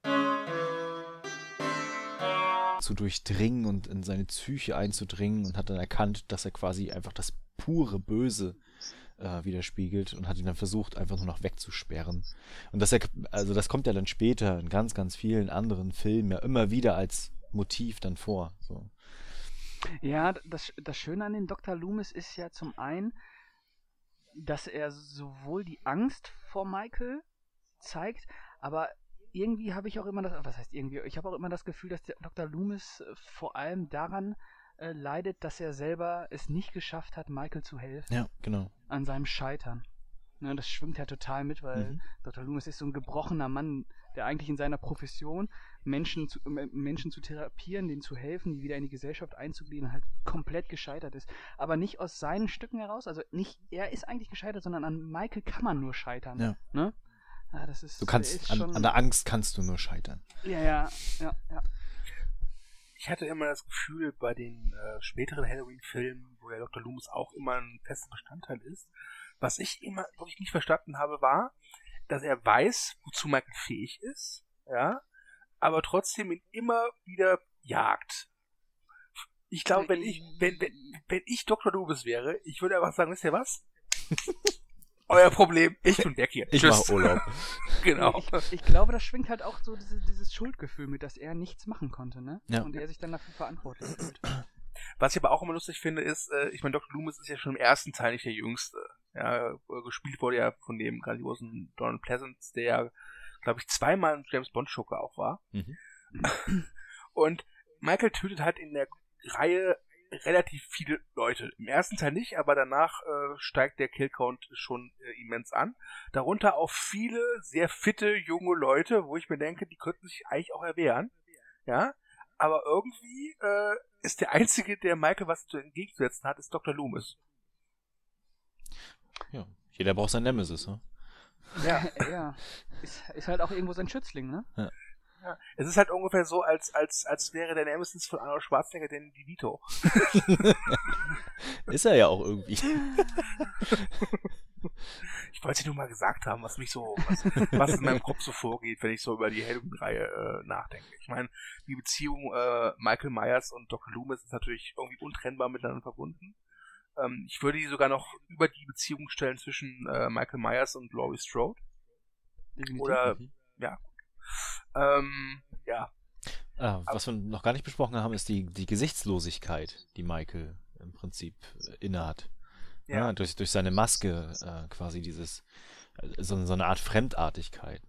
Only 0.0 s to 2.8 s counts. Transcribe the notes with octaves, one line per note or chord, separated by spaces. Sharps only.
G#3 C#4
E3
G4
A3 C4 D4
F#3 A#3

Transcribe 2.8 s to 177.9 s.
zu durchdringen und in seine Psyche einzudringen und hat dann erkannt, dass er quasi einfach das pure Böse äh, widerspiegelt und hat ihn dann versucht, einfach nur noch wegzusperren. Und das, also das kommt ja dann später in ganz, ganz vielen anderen Filmen ja immer wieder als Motiv dann vor. So. Ja, das, das Schöne an den Dr. Loomis ist ja zum einen, dass er sowohl die Angst vor Michael zeigt, aber irgendwie habe ich auch immer das, was heißt irgendwie, ich habe auch immer das Gefühl, dass der Dr. Loomis äh, vor allem daran äh, leidet, dass er selber es nicht geschafft hat, Michael zu helfen. Ja, genau. An seinem Scheitern. Ne, das schwimmt ja total mit, weil mhm. Dr. Loomis ist so ein gebrochener Mann, der eigentlich in seiner Profession Menschen zu, äh, Menschen zu therapieren, denen zu helfen, die wieder in die Gesellschaft einzugliedern, halt komplett gescheitert ist. Aber nicht aus seinen Stücken heraus, also nicht er ist eigentlich gescheitert, sondern an Michael kann man nur scheitern. Ja. Ne? Ja, das ist, du kannst, ist an, an, der Angst kannst du nur scheitern. Ja, ja, ja, ja ich hatte immer das Gefühl, bei den äh, späteren Halloween-Filmen, wo ja Dr. Loomis auch immer ein fester Bestandteil ist, was ich immer wirklich nicht verstanden habe, war, dass er weiß, wozu Michael fähig ist, ja, aber trotzdem ihn immer wieder jagt. Ich glaube, wenn ich, wenn, wenn, wenn ich Dr. Loomis wäre, ich würde einfach sagen, wisst ihr was? euer Problem. Ich bin weg hier. Ich mache Urlaub. genau. Ich, ich, glaube, das schwingt halt auch so dieses, dieses, Schuldgefühl mit, dass er nichts machen konnte, ne? Ja. Und er sich dann dafür verantwortlich fühlt. Was ich aber auch immer lustig finde, ist, äh, ich meine, Dr. Loomis ist ja schon im ersten Teil nicht der Jüngste. Ja, gespielt wurde ja von dem grandiosen Donald Pleasance, der ja, glaube ich, zweimal ein James Bond Joker auch war. Mhm. Und Michael tötet halt in der Reihe relativ viele Leute. Im ersten Teil nicht, aber danach äh, steigt der Killcount schon äh, immens an. Darunter auch viele sehr fitte junge Leute, wo ich mir denke, die könnten sich eigentlich auch erwehren. Ja, aber irgendwie äh, ist der einzige, der Michael was zu entgegenzusetzen hat, ist Dr. Loomis. Ja, jeder braucht sein Nemesis, ne? Ja, ja. Ist, ist halt auch irgendwo sein Schützling, ne? Ja. Ja, es ist halt ungefähr so, als, als, als wäre der Nemesis von Arnold Schwarzenegger den Vito. ist er ja auch irgendwie. ich wollte dir nur mal gesagt haben, was mich so, was, was in meinem Kopf so vorgeht, wenn ich so über die Halloween-Reihe äh, nachdenke. Ich meine, die Beziehung äh, Michael Myers und Dr. Loomis ist natürlich irgendwie untrennbar miteinander verbunden. Ähm, ich würde die sogar noch über die Beziehung stellen zwischen äh, Michael Myers und Laurie Strode. Definitiv. Oder, mhm. ja, ähm, ja. Ah, was wir noch gar nicht besprochen haben, ist die, die Gesichtslosigkeit, die Michael im Prinzip äh, innehat. Ja. ja. durch, durch seine Maske äh, quasi dieses, äh, so, so eine Art Fremdartigkeit.